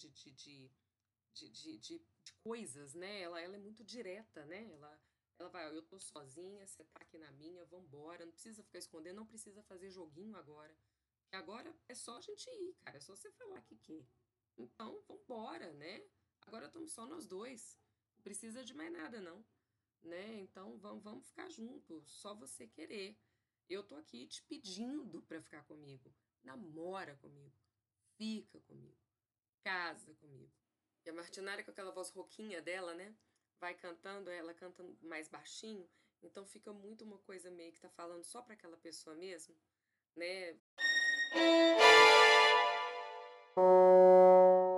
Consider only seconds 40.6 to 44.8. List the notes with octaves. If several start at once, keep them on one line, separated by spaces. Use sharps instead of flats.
A#6
E4
A4 B4 D5 F5 G#5 B5
F#3